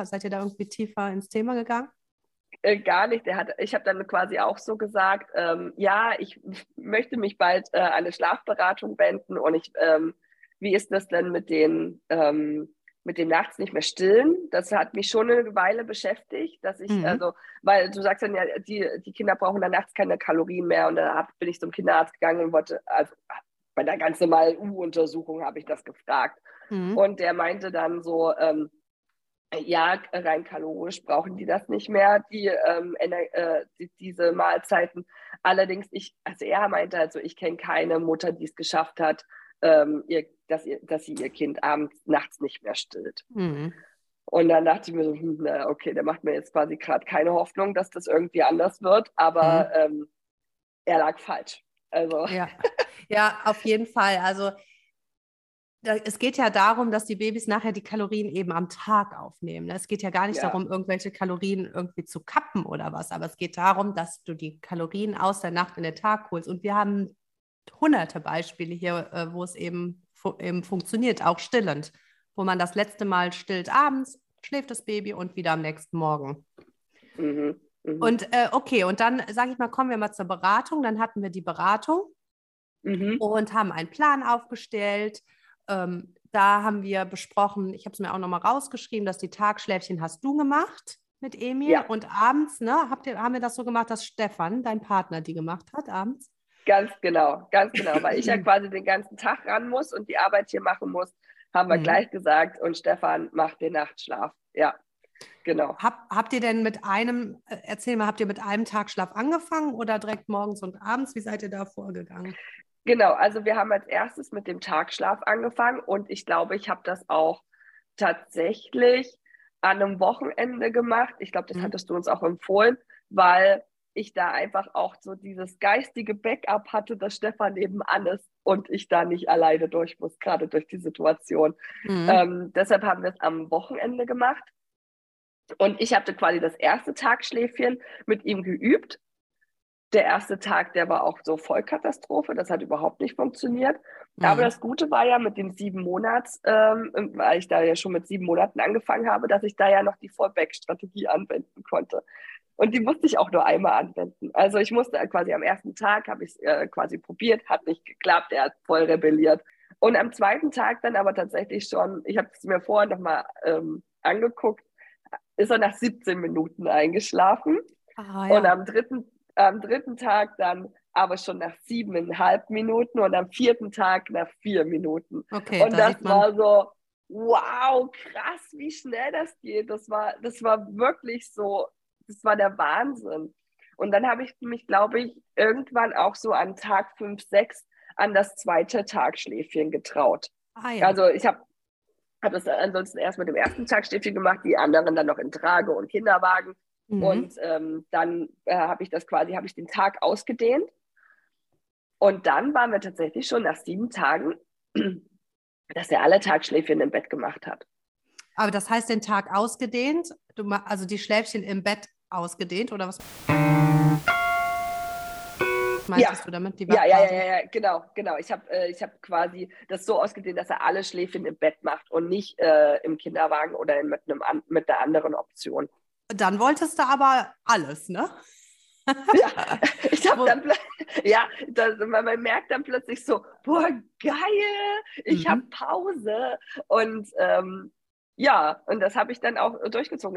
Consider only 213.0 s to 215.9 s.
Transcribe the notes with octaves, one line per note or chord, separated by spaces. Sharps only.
D3 D#3 D4
F5 C#6
F#4 B4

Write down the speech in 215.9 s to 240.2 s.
meinst ja. du damit? ja, ja, ja, ja, genau, genau. Ich habe äh, hab quasi das so ausgedehnt, dass er alle Schläfchen im Bett macht und nicht äh, im Kinderwagen oder mit, einem, mit der anderen Option. Dann wolltest du aber alles, ne? ja, ich habe dann ja, das, man, man, merkt dann plötzlich so, boah, geil, ich mhm. habe Pause und ähm, ja, und das habe ich dann auch durchgezogen.